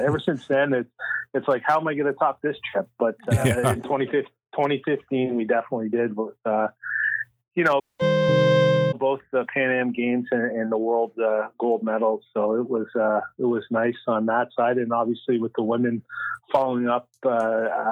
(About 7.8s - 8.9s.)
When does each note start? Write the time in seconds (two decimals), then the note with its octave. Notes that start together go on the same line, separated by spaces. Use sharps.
8.00 D#3 G3 C5
8.28 C3 D#3